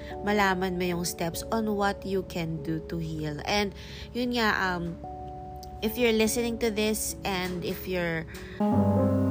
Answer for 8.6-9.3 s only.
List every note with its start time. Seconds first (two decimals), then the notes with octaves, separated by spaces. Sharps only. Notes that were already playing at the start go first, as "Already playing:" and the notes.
Already playing: G#3
8.72 G2
8.97 C4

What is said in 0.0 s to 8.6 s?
malaman mo yung steps on what you can do to heal. And yun nga, um, if you're listening to this and if you're,